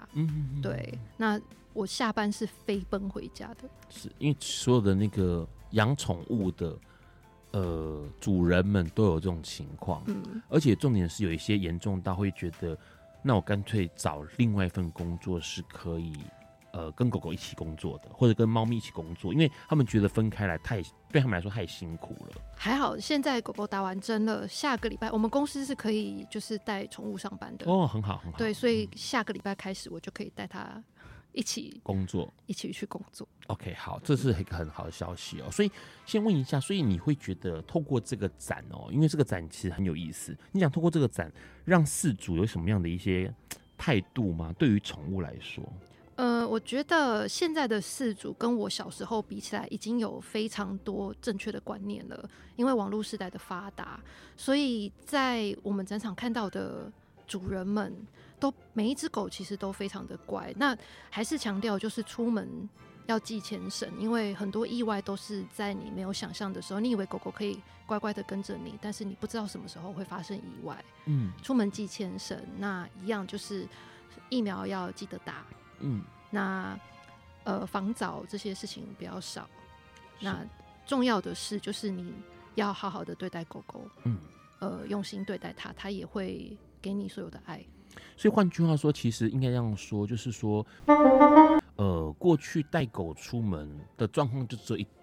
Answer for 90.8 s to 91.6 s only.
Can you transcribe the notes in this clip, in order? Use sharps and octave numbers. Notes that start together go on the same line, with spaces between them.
D4
C4
D4
D#4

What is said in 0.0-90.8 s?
嗯、哦，对。那我下班是飞奔回家的，是因为所有的那个养宠物的呃主人们都有这种情况。嗯，而且重点是有一些严重到会觉得，那我干脆找另外一份工作是可以。呃，跟狗狗一起工作的，或者跟猫咪一起工作，因为他们觉得分开来太对他们来说太辛苦了。还好，现在狗狗打完针了，下个礼拜我们公司是可以就是带宠物上班的。哦，很好，很好。对，所以下个礼拜开始，我就可以带它一起工作，一起去工作。OK，好，这是一个很好的消息哦。所以先问一下，所以你会觉得透过这个展哦，因为这个展其实很有意思，你想透过这个展让事主有什么样的一些态度吗？对于宠物来说？呃，我觉得现在的饲主跟我小时候比起来，已经有非常多正确的观念了。因为网络时代的发达，所以在我们展场看到的主人们都每一只狗其实都非常的乖。那还是强调就是出门要系牵绳，因为很多意外都是在你没有想象的时候。你以为狗狗可以乖乖的跟着你，但是你不知道什么时候会发生意外。嗯，出门系牵绳，那一样就是疫苗要记得打。嗯，那呃，防早这些事情比较少。那重要的是，就是你要好好的对待狗狗，嗯，呃，用心对待它，它也会给你所有的爱。所以换句话说，其实应该这样说，就是说，